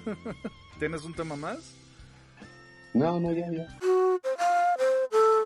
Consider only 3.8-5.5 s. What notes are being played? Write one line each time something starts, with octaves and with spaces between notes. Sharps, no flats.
F#4
C5
F5
C5
A4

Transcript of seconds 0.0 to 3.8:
¿tienes un tema más? No, no, ya, ya.